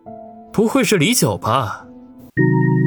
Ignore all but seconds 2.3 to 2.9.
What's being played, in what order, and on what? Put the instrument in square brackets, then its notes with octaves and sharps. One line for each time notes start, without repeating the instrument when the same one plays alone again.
[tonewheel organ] C3 D#3 F#3 A#5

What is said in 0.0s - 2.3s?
不会是李九吧？